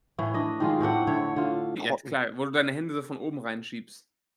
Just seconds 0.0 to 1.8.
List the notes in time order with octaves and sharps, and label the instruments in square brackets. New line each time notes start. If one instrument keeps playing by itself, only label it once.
[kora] A2 E3
D4 D#5
D#3 G#3 F4
A2 C4 D4 F#5
D3 C#5 E5
D3 F4